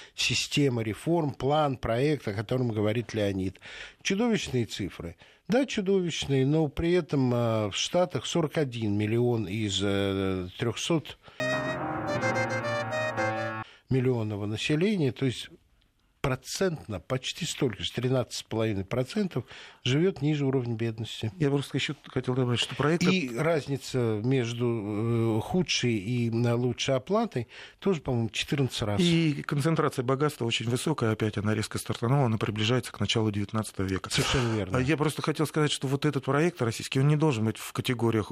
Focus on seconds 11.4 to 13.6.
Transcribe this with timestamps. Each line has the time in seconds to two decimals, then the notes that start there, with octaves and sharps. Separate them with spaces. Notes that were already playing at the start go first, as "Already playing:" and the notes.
Already playing: C2 C3 D#5
11.52 D2 D3
11.66 F2 F3
11.81 D#2 D#3
11.94 A2
12.07 C3 D5
12.15 A#2
12.21 A2 C5
12.29 A#2
12.34 C5
12.49 C5
12.63 D5
12.91 D#5
13.17 A2 C5
13.35 D5